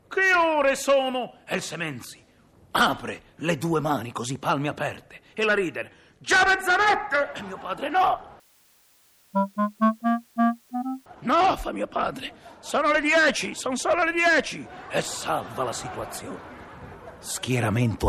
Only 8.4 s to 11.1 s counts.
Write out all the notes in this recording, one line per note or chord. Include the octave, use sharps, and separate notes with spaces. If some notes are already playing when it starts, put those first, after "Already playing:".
G3
G#3
A3
A#3
A#3
B3
C4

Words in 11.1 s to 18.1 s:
No fa mio padre. Sono le dieci sono solo le dieci. E salva la situazione. Schieramento